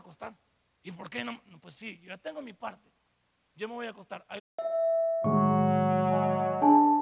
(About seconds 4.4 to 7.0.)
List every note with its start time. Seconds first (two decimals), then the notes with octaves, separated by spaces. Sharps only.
4.59 E5
5.24 A2 D#3 F#3 G#3 C#6
6.11 D#5 G#5
6.62 D4 G#4 G#5 A5